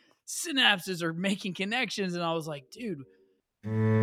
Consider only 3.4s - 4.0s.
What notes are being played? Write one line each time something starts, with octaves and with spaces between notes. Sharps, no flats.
A2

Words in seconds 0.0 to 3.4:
synapses are making connections. And I was like, dude,